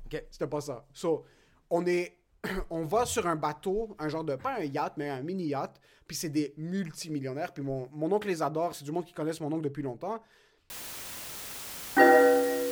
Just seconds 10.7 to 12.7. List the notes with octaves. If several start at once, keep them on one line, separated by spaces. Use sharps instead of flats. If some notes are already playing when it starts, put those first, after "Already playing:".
C#4 F4 B4 D#5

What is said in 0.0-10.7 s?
Ok. C'était pas ça. So, on est. On va sur un bateau, un genre de. Pas un yacht, mais un mini-yacht. Puis c'est des multimillionnaires. Puis mon, mon oncle les adore. C'est du monde qui connaissent mon oncle depuis longtemps.